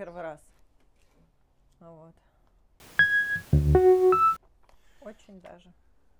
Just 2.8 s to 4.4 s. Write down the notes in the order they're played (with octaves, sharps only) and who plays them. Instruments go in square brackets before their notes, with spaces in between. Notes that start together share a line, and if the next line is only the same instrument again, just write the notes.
[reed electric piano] G#6
D2
F#4
E6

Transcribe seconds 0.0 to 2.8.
первый раз. Вот.